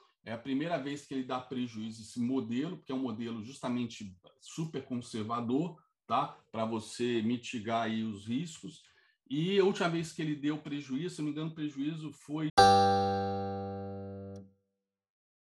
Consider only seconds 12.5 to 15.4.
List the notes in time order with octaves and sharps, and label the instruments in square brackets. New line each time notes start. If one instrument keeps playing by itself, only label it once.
[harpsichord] G2 G4